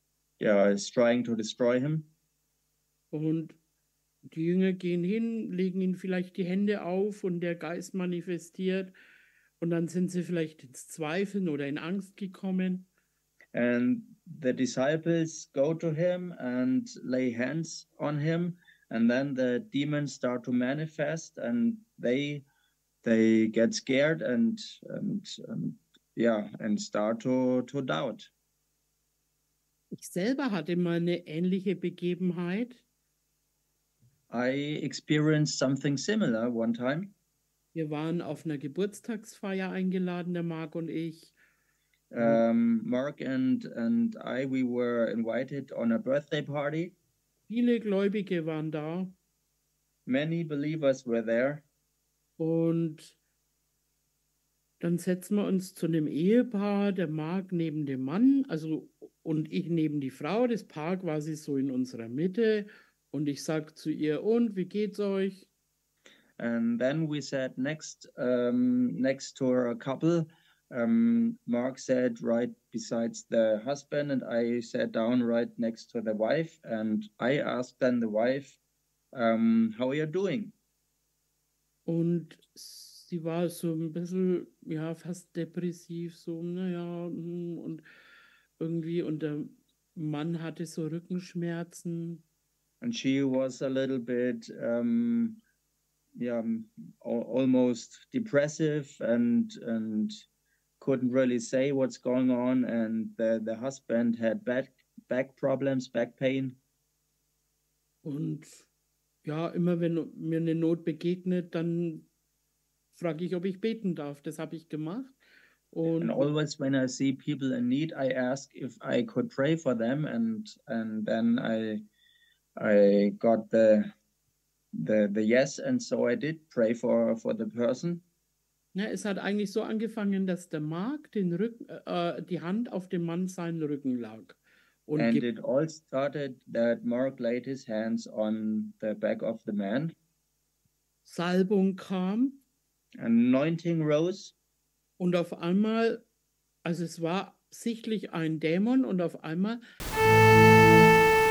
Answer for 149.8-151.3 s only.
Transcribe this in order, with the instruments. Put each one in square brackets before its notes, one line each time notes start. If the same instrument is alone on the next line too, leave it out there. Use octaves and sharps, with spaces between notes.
[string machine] A2 E3 A3 [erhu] A4